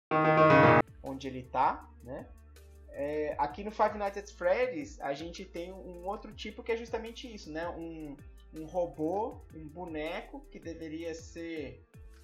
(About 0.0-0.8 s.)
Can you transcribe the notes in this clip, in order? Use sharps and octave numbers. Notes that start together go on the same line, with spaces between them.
D#3
D#3
D#3
C#3
A#2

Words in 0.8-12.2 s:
onde ele está, né? É, aqui no Five Nights at Freddy's a gente tem um outro tipo que é justamente isso, né? Um, um robô, um boneco que deveria ser